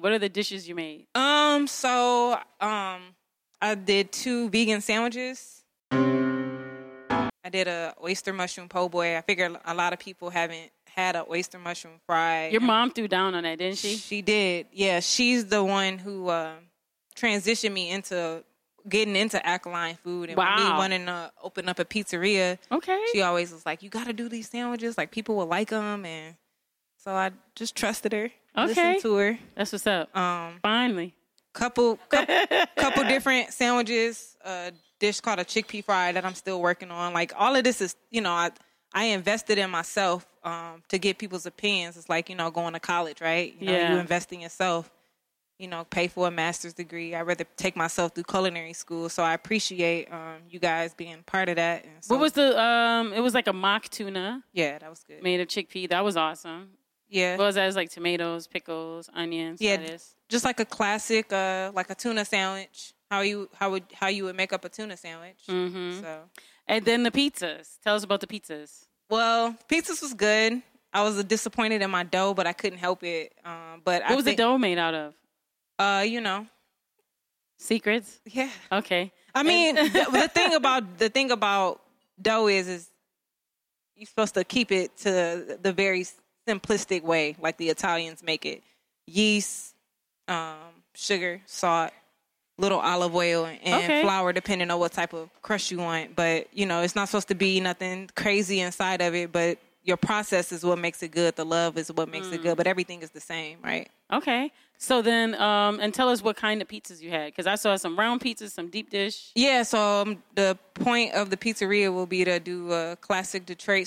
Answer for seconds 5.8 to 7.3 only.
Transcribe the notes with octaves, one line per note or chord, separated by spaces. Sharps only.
C3 C4 C#4
A1 B3 E4 G#5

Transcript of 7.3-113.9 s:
I did a oyster mushroom po' boy. I figured a lot of people haven't had an oyster mushroom fry. Your mom threw down on that, didn't she? She did. Yeah, she's the one who uh, transitioned me into getting into alkaline food and with me wanting to open up a pizzeria. Okay. She always was like, "You got to do these sandwiches. Like people will like them." And so I just trusted her. Okay. Listened to her. That's what's up. Um, Finally. couple couple, couple different sandwiches. A dish called a chickpea fry that I'm still working on. Like all of this is, you know, I I invested in myself um, to get people's opinions. It's like you know going to college, right? You know, Yeah. you invest in yourself. You know, pay for a master's degree. I'd rather take myself through culinary school, so I appreciate um, you guys being part of that. And so, what was the um it was like a mock tuna Yeah, that was good. made of chickpea. That was awesome. Yeah, What was that? It was like tomatoes, pickles, onions, Yeah, lettuce. just like a classic, uh, like a tuna sandwich. How you how would how you would make up a tuna sandwich? Mhm. So And then the pizzas. Tell us about the pizzas. Well, pizzas was good. I was disappointed in my dough, but I couldn't help it. Um, but What I was think, the dough made out of? Uh, you know, Secrets? yeah. Okay. I mean, the, the thing about the thing about dough is is you're supposed to keep it to the very simplistic way, like the Italians make it: yeast, um, sugar, salt, little olive oil, and Okay. flour, depending on what type of crust you want. But you know, it's not supposed to be nothing crazy inside of it. But your process is what makes it good. The love is what makes it good. But everything is the same, right? Okay. So then, um, and tell us what kind of pizzas you had, because I saw some round pizzas, some deep dish. Yeah, so um, the point of the pizzeria will be to do a classic Detroit